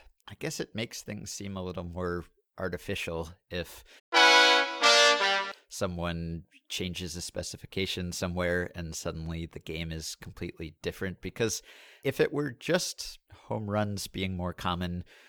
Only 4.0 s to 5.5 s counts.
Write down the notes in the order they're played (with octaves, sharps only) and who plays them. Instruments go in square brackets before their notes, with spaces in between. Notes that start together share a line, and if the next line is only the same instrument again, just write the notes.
[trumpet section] C#4 E4 B4 F#5 G#5
A#3 D4
G3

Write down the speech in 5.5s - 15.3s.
someone changes a specification somewhere and suddenly the game is completely different. Because if it were just home runs being more common,